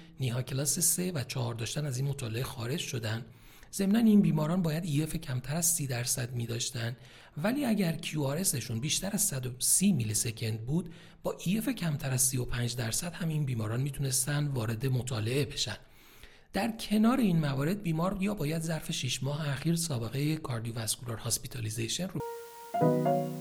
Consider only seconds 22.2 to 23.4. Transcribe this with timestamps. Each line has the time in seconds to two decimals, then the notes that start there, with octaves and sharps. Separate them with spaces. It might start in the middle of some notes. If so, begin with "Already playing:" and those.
Already playing: A#4
22.74 F5
22.81 D#3 F#3 B3 B4 D#5
23.05 C#5 F5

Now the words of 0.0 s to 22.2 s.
نیها کلاس 3 و 4 داشتن از این مطالعه خارج شدن. ضمنا این بیماران باید ایف کمتر از 30 درصد می داشتن. ولی اگر QRSشون بیشتر از 130 میلی سکند بود با EF کمتر از 35 درصد هم این بیماران می‌تونستن وارد مطالعه بشن. در کنار این موارد بیمار یا باید ظرف 6 ماه اخیر سابقه cardiovascular hospitalization رو